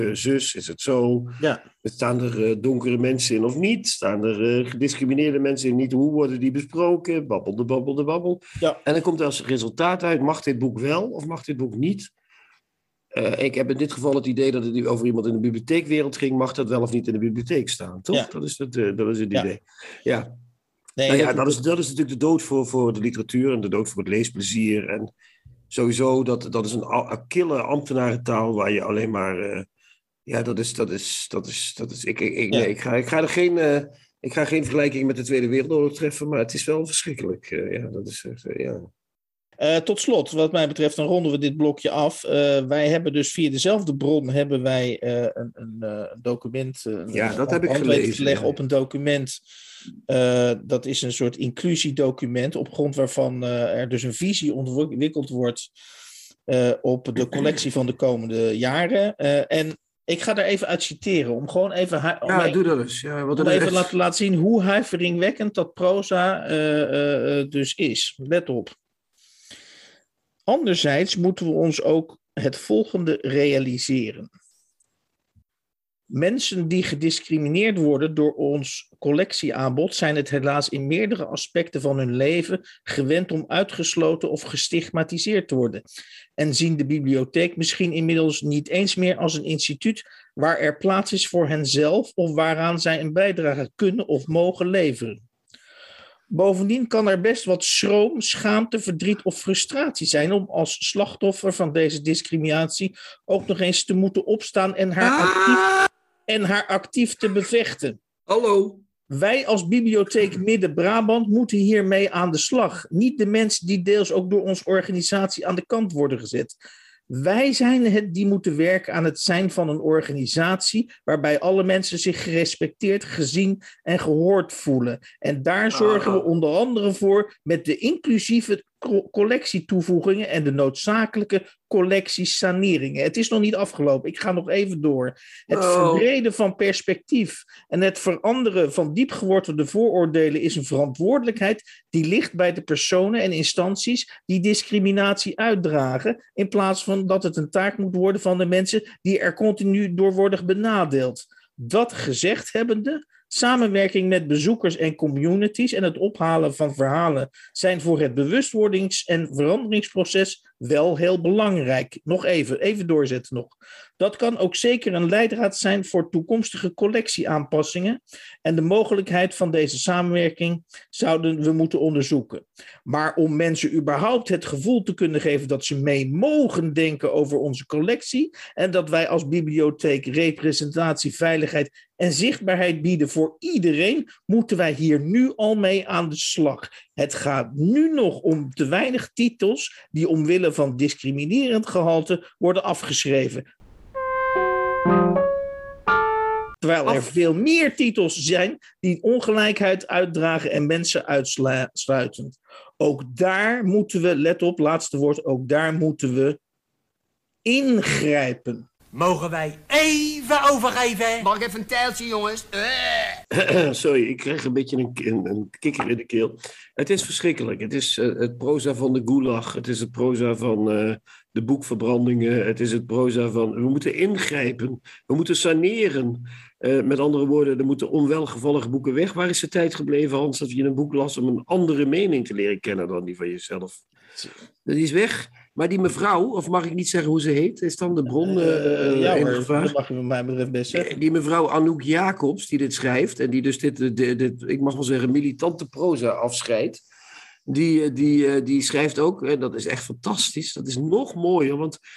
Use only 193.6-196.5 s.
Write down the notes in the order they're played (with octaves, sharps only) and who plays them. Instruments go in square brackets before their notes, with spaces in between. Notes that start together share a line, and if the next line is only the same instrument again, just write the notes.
[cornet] C5
[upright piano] F#4
F3 G3 D#6
C#5
[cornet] A4 [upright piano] D6 F6